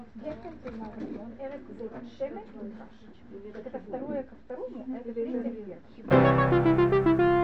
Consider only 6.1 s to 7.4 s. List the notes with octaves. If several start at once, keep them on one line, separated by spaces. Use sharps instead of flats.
C2 C3 E3 G3 C5
C#5
C#5
F4
E4
F4
G4
E4
F4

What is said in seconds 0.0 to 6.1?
как это второе ко второму, это третье